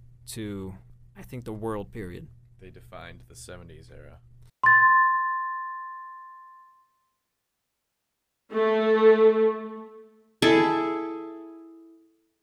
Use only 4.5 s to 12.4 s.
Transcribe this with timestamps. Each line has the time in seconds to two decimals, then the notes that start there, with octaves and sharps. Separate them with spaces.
4.63 C6 A6
8.53 A3
10.42 E4 G#4 A4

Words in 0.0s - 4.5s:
to, I think, the world. Period. They defined the 70s era.